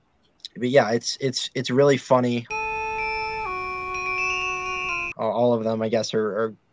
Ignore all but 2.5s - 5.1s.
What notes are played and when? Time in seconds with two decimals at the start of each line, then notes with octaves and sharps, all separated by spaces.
2.51 A4 D#7
2.98 D7
3.46 F#4
3.94 D#7
4.06 D7
4.18 E7
4.30 F7
4.41 E7
4.66 D#7
4.89 F4 D#7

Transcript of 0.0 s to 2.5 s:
but yeah, it's it's it's really funny.